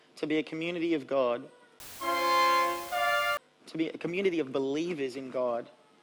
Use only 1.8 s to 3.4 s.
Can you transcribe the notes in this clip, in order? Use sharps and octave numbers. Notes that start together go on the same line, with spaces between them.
C#4 F4 C5 C6
D5 F5